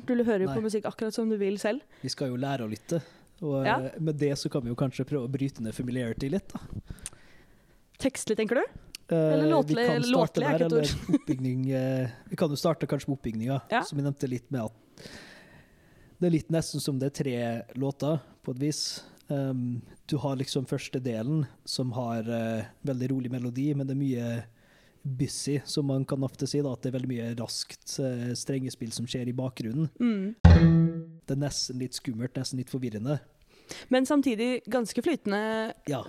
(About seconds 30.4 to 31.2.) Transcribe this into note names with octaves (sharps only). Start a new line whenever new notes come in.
E2
F3
E3